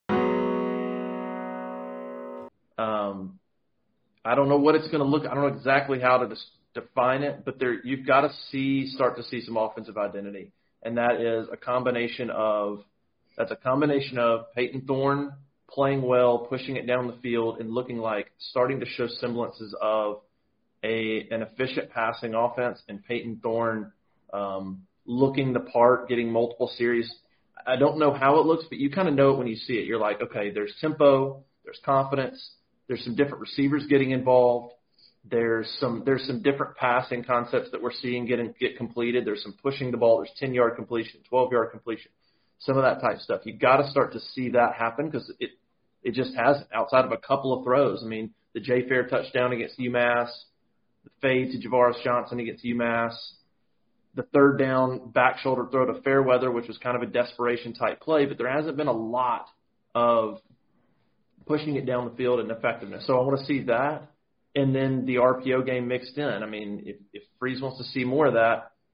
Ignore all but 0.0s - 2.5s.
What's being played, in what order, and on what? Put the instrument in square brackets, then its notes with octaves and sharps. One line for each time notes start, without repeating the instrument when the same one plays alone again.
[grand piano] F#3 G#3 B3 F#4 F#5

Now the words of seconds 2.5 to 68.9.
Um, I don't know what it's going to look. I don't know exactly how to dis- define it, but there you've got to see start to see some offensive identity, and that is a combination of that's a combination of Payton Thorne playing well, pushing it down the field, and looking like starting to show semblances of a an efficient passing offense and Payton Thorne um, looking the part, getting multiple series. I don't know how it looks, but you kind of know it when you see it. You're like, okay, there's tempo, there's confidence, there's some different receivers getting involved. There's some there's some different passing concepts that we're seeing get get completed. There's some pushing the ball. There's 10 yard completion, 12 yard completion, some of that type stuff. You got to start to see that happen because it it just hasn't outside of a couple of throws. I mean, the Jay Fair touchdown against UMass, the fade to Ja'Varrius Johnson against UMass, the third down back shoulder throw to Fairweather, which was kind of a desperation type play, but there hasn't been a lot of pushing it down the field and effectiveness. So I want to see that. and then the RPO game mixed in. I mean, if, if Freeze wants to see more of that,